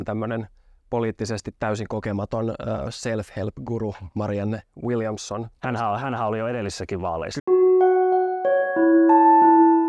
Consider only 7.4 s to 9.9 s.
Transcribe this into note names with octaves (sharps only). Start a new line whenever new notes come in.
F#4
F#5
F#5
C#5
E4
A5
E4